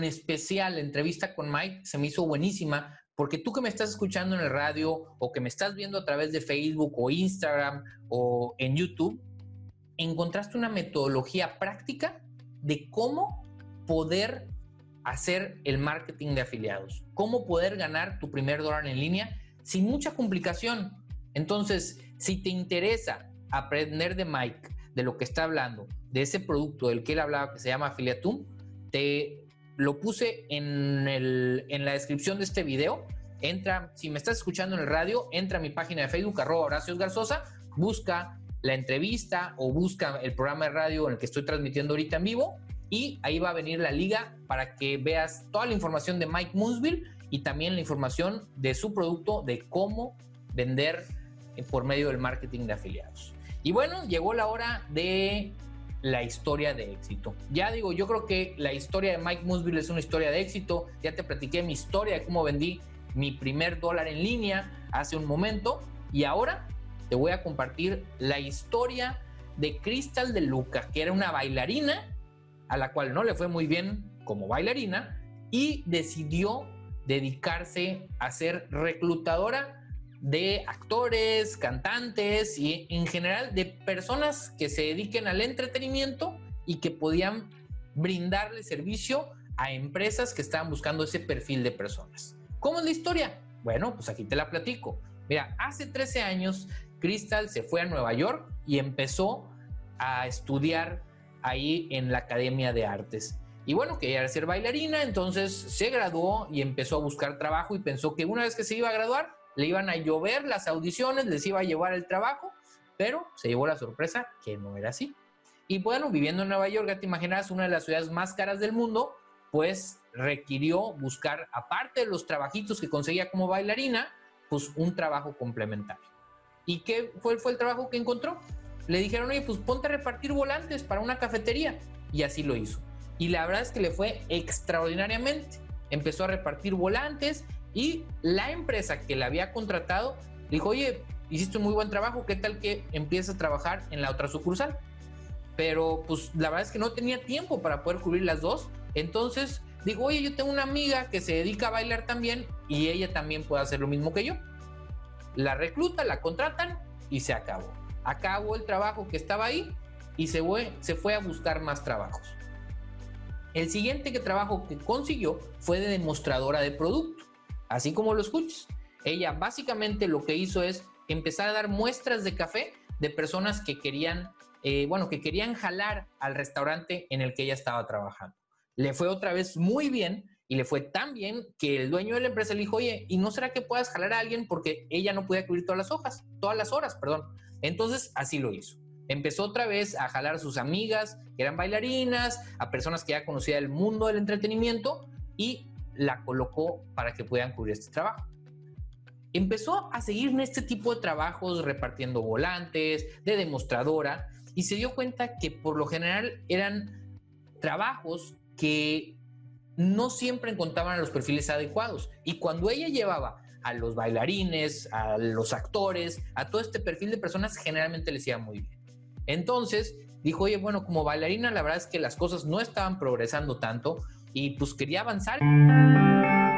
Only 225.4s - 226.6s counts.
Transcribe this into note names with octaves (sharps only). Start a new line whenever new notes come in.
D3
C4
G3
A4